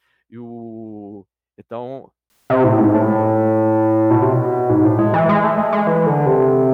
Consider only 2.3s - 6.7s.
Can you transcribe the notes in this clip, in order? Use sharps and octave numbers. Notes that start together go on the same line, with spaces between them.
C3
A2
G#2
A2
B2
C3
B2
G#2
A2
G#3
E3
G#3
A3
G#3
G#3
E3
D3
C3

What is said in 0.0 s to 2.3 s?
E o, então,